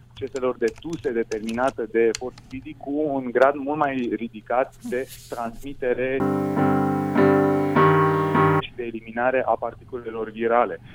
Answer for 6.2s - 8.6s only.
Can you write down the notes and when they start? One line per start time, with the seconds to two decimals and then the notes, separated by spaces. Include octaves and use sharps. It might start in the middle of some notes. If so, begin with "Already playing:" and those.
Already playing: G2 D3 G3 C4
6.56 G2 D3 G3 C4
7.15 G2 D3 G3 C4
7.75 G2 D#3 G3
8.35 G2 D#3 G3